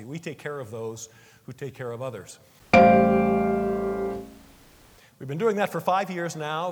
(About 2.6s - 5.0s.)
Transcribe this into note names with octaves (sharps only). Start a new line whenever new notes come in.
A1 G3 G4 C5 F5 D7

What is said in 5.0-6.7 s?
We've been doing that for five years now.